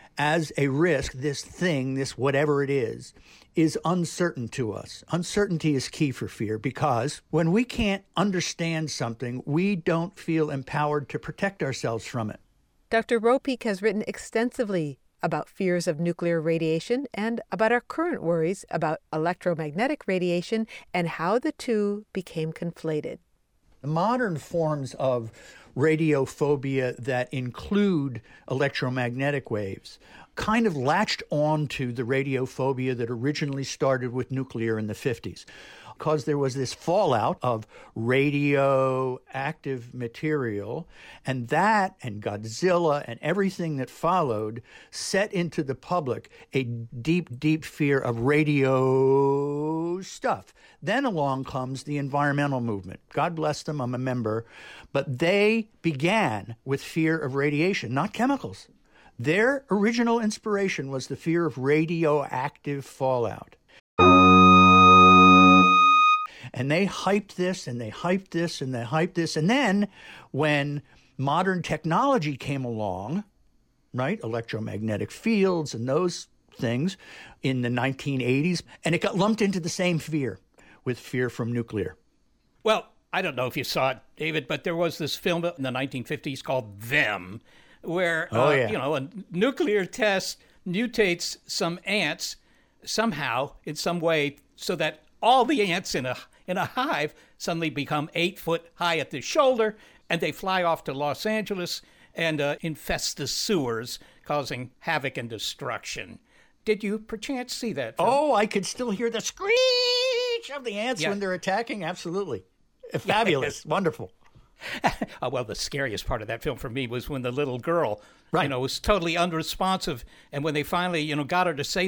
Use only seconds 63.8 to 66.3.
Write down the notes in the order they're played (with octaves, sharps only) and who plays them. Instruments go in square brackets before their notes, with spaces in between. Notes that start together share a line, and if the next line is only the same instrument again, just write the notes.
[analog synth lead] F#2 [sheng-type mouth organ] D#6